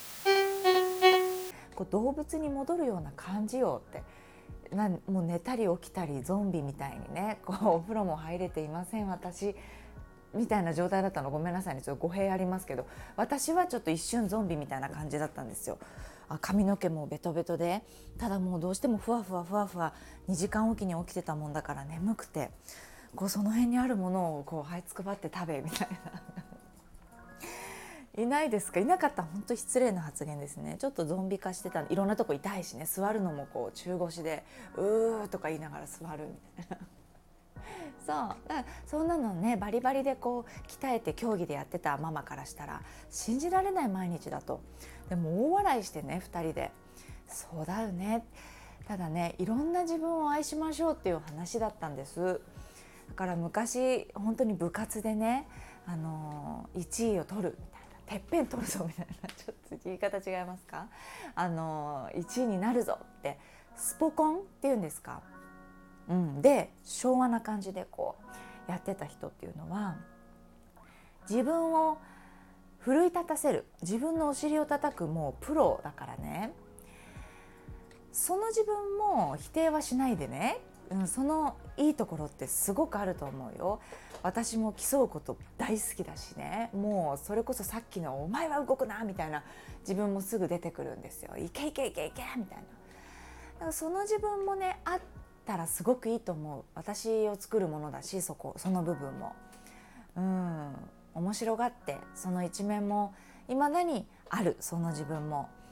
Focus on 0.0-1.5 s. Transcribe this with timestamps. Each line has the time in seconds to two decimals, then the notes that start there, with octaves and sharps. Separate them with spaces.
0.26 G4
0.64 F#4
1.02 F#4